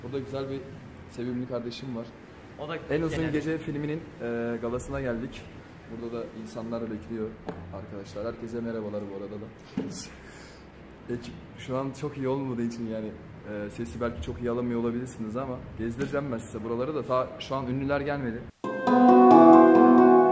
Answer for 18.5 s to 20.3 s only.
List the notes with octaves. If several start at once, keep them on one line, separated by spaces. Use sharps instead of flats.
C5
B3
F#4
E3
C5
B3
F#4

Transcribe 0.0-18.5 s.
Burada güzel bir sevimli kardeşim var. O da En uzun genelde- gece filminin e, galasına geldik. Burada da insanlar bekliyor arkadaşlar. Herkese merhabalar bu arada da. Ekip şu an çok iyi olmadığı için yani e, sesi belki çok iyi alamıyor olabilirsiniz ama gezdireceğim ben size buraları da. Ta şu an ünlüler gelmedi.